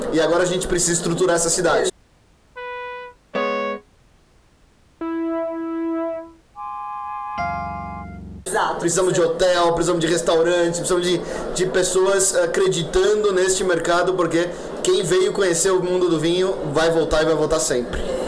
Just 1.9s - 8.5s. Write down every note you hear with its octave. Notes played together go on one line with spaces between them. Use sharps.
B4
G#3 B3 C#5
E4
G#5 C6 D6
C#2 F#2 F5